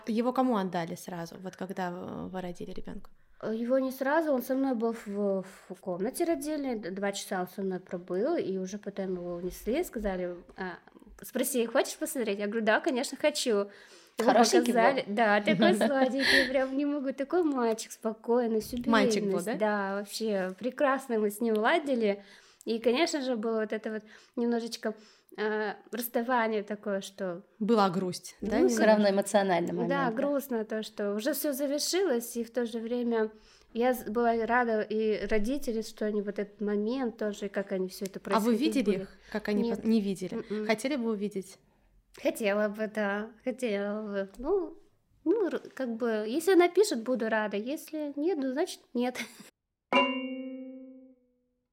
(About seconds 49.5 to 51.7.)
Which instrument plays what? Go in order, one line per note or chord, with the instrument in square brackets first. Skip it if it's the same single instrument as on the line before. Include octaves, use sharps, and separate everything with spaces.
[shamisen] B3 C#5 [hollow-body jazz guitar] C4 [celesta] C#7 D7 F7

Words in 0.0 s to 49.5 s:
А его кому отдали сразу, вот когда э, вы родили ребенка? А Его не сразу, он со мной был в, в комнате родильной, два часа он со мной пробыл, и уже потом его унесли, сказали, а, спроси, хочешь посмотреть? Я говорю, да, конечно, хочу. Его Хорошенький показали. Да, такой сладенький, прям не могу, такой мальчик, спокойный, всю Мальчик был, да? Да, вообще прекрасно мы с ним ладили. И, конечно же, было вот это вот немножечко а, расставание такое, что Была грусть, да? Ну, Все равно эмоциональный момент. да, грустно то, что уже все завершилось, и в то же время я была рада и родители, что они вот этот момент тоже, как они все это А происходило. вы видели их, как они Нет. не видели? Мгм. Хотели бы увидеть? Хотела бы, да, хотела бы. Ну, ну, как бы, если она пишет, буду рада, если нет, ну, значит, нет.